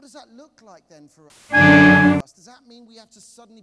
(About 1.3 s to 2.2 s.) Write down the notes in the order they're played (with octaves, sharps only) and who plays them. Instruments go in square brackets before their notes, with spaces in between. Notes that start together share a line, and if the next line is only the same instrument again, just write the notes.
[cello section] F#2 D3 D4 [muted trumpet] G#5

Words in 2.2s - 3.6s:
us? Does that mean we have to suddenly